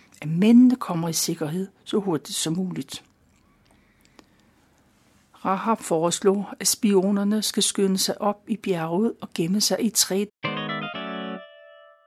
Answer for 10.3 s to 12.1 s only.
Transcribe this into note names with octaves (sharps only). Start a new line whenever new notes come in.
D#3 G#3 B3 C5 D5
C#5 D#5
D5 E5
D#5 F5
F#3 A3 C#4 D5 E5